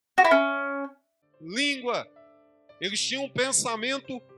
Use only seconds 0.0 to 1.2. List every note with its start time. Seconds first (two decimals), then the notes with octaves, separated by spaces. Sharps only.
0.18 F#4
0.25 E4
0.31 C#4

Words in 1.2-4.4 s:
língua, eles tinham um pensamento